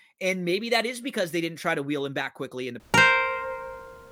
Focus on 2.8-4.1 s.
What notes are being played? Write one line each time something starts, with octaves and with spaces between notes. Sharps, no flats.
A#4 C5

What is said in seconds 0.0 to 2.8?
And maybe that is because they didn't try to wheel him back quickly in the